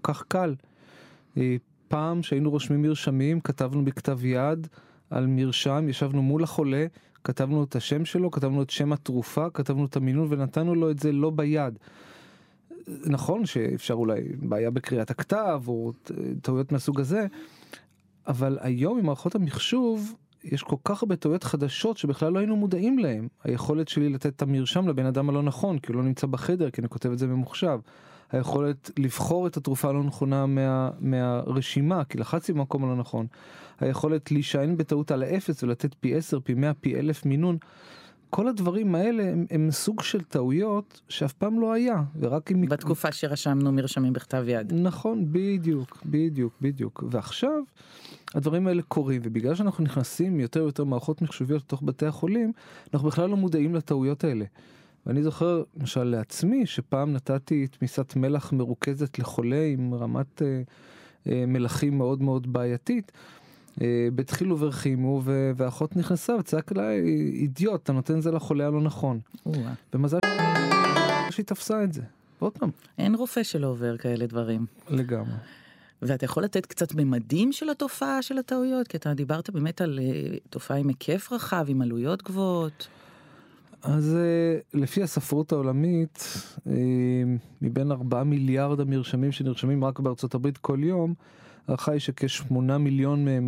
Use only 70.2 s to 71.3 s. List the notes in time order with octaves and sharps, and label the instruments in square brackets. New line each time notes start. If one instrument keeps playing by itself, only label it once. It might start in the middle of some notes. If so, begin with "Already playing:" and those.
[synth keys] G3 [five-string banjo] G#4
[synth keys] E3 [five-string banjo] A4
[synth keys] C#3 [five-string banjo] G#4
[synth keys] F#3 [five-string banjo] G4
[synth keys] D3 [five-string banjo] F#4
[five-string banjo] E4
D4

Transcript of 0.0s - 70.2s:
כך קל. אה, פעם שהיינו רושמים מרשמים, כתבנו בכתב יד על מרשם, ישבנו מול החולה, כתבנו את השם שלו, כתבנו את שם התרופה, כתבנו את המינון ונתנו לו את זה לא ביד. נכון שאפשר אולי בעיה בקריאת הכתב או טעויות מהסוג הזה, אבל היום עם מערכות המחשוב יש כל כך הרבה טעויות חדשות שבכלל לא היינו מודעים להם. היכולת שלי לתת את המרשם לבן אדם הלא נכון כי הוא לא נמצא בחדר כי אני כותב את זה ממוחשב. היכולת לבחור את התרופה הלא נכונה מה, מהרשימה, כי לחצתי במקום הלא נכון, היכולת להישען בטעות על האפס ולתת פי 10, פי 100, פי 1000 מינון. כל הדברים האלה הם, הם סוג של טעויות שאף פעם לא היה ורק אם בתקופה שרשמנו מרשמים בכתב יד נכון בדיוק בדיוק בדיוק ועכשיו הדברים האלה קורים ובגלל שאנחנו נכנסים יותר ויותר מערכות מחשוביות לתוך בתי החולים אנחנו בכלל לא מודעים לטעויות האלה. ואני זוכר למשל לעצמי שפעם נתתי תמיסת מלח מרוכזת לחולה עם רמת אה, אה, מלחים מאוד מאוד בעייתית. אה, בדחילו ורחימו ואחות נכנסה וצעק אליי אידיוט אתה נותן זה לחולה הלא נכון. ומזל